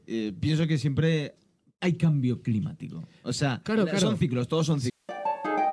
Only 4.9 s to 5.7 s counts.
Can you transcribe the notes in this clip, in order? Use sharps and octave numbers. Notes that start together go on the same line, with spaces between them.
D5 G5
C#5 A5
D#4 G#4 A4
D#5 G5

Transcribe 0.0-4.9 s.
Eh, pienso que siempre hay cambio climático. O sea, Claro, la- claro. son ciclos, todos son Sí.